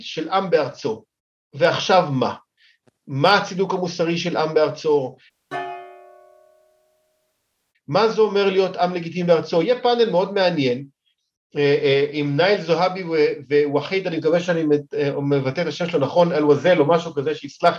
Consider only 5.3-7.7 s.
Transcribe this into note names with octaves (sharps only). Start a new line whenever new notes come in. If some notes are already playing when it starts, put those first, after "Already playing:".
F#4 D5 D#5 F5 G5 G#5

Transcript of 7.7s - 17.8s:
מה זה אומר להיות עם לגיטימי בארצו? יהיה פאנל מאוד מעניין, עם נייל זוהבי ווחיד, אני מקווה שאני אה, מבטא את השם שלו נכון, אל-וזל או משהו כזה, שיסלח